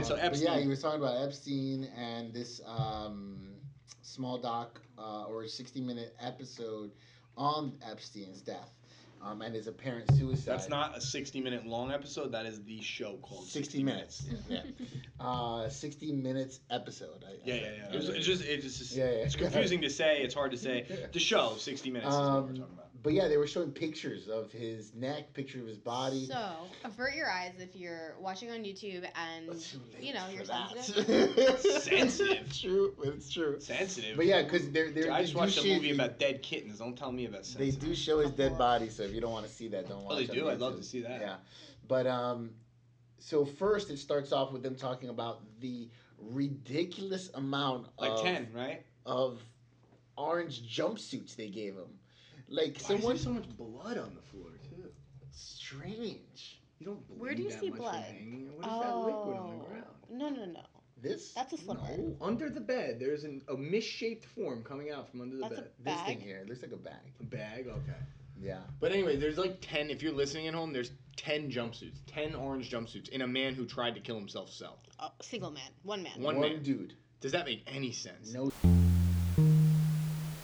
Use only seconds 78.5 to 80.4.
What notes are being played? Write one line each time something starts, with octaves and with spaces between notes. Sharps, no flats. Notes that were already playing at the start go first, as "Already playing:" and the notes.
F2
D#3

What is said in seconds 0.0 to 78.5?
So Uh, Epstein. yeah, he was talking about Epstein and this um, small doc uh, or 60 minute episode on Epstein's death um, and his apparent suicide. That's not a 60 minute long episode. That is the show called 60 minutes. yeah. Uh, 60 minutes episode. I, Yeah, yeah, yeah. It was, it's just, it's just, Yeah, yeah. it's confusing to say. It's hard to say. The show, 60 minutes, is what we're talking Um, about. but yeah, they were showing pictures of his neck, picture of his body. So avert your eyes if you're watching on YouTube and It's too late you know you're that. sensitive. Sensitive. true. It's true. Sensitive. But yeah, because they're they're. I just watched a show- movie about dead kittens. Don't tell me about sensitive. They do show his dead body, so if you don't want to see that, don't watch. Oh, they on do? I'd love to see that. Yeah, but um, so first it starts off with them talking about the ridiculous amount Like of 10, right? of orange jumpsuits they gave him. Like Why someone is there so much blood on the floor, too? strange. You don't bleed Where do you that see blood? hanging. What is that liquid on the ground? No, no, no. This That's a slipper. No, under the bed. There's an, a misshaped form coming out from under the That's a bed. this thing here it looks like a bag. A bag? Okay. Yeah. But anyway, there's like 10, if you're listening at home, there's 10 jumpsuits. 10 orange jumpsuits in a man who tried to kill himself cell. Oh, single man, one man. One One, man. dude. Does that make any sense? No, No.